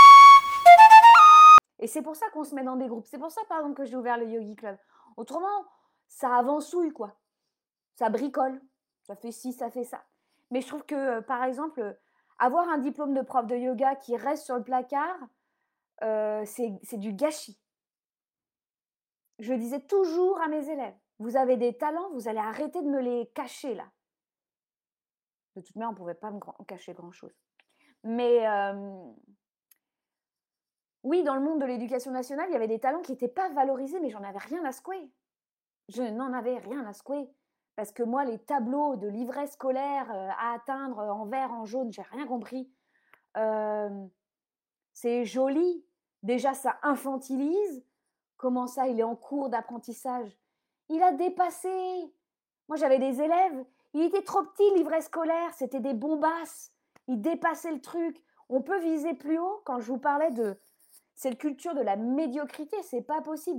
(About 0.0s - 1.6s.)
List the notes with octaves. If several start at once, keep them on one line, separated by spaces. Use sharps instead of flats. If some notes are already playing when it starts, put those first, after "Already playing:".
Already playing: C#6
F5
A5
A5
A#5
F6
D#6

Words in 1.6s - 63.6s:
Et c'est pour ça qu'on se met dans des groupes. C'est pour ça, par exemple, que j'ai ouvert le Yogi Club. Autrement, ça avancouille, quoi. Ça bricole. Ça fait ci, ça fait ça. Mais je trouve que, euh, par exemple, avoir un diplôme de prof de yoga qui reste sur le placard, euh, c'est du gâchis. Je disais toujours à mes élèves, vous avez des talents, vous allez arrêter de me les cacher là. De toute manière, on ne pouvait pas me cacher grand-chose. Mais euh, oui, dans le monde de l'éducation nationale, il y avait des talents qui n'étaient pas valorisés, mais j'en avais rien à secouer. Je n'en avais rien à secouer. Parce que moi, les tableaux de livret scolaire euh, à atteindre en vert, en jaune, j'ai rien compris. Euh, c'est joli. Déjà, ça infantilise. Comment ça, il est en cours d'apprentissage? Il a dépassé. Moi, j'avais des élèves, il était trop petit, livret scolaire, c'était des bombasses. Il dépassait le truc. On peut viser plus haut quand je vous parlais de cette culture de la médiocrité, c'est pas possible.